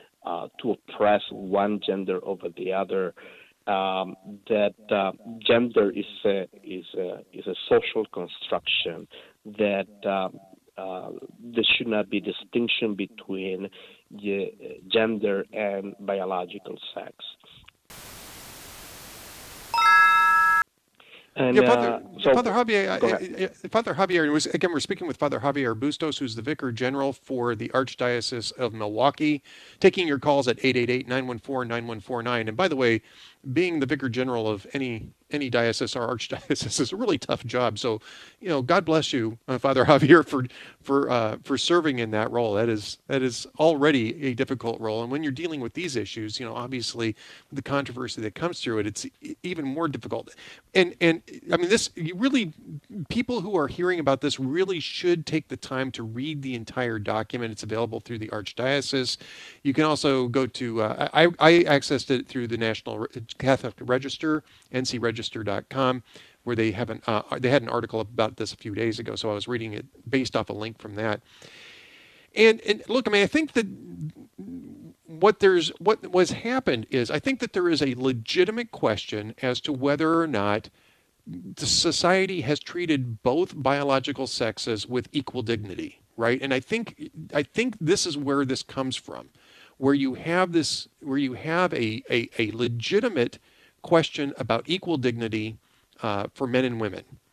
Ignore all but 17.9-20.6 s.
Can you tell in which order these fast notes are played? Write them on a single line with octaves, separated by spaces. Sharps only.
A#5 E6 C7 G#6